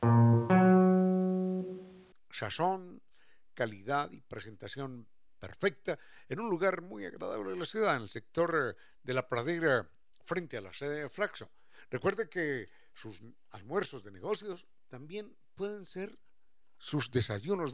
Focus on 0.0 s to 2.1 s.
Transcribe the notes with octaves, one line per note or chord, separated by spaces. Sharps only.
A#2
F#3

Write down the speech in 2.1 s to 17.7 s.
sazón, calidad y presentación perfecta, en un lugar muy agradable de la ciudad, en el sector de la pradera frente a la sede de Flaxo. Recuerde que sus almuerzos de negocios también pueden ser sus desayunos